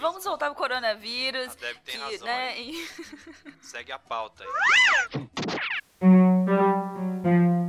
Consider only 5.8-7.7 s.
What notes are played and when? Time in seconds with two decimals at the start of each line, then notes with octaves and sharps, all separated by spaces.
6.02 F#3
6.48 G3
6.95 F#3
7.25 F3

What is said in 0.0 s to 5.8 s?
Vamos voltar pro coronavírus. A Deb tem que, razão né, aí. e- Segue a pauta aí.